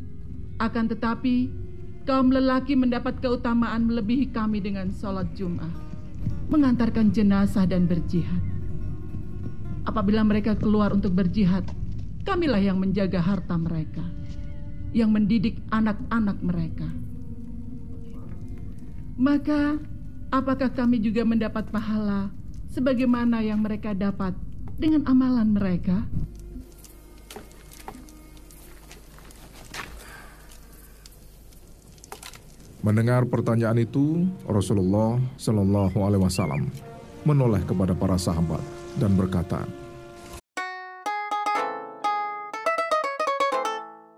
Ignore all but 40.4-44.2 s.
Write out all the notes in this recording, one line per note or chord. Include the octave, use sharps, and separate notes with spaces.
F#4
G#4
G#4
G#4
C#3 E3 A3 C4 A4
G#4
A4
E5
E5
D#5
C#5
D#5
C#5
C#5
E3 A3 C4 C5
A4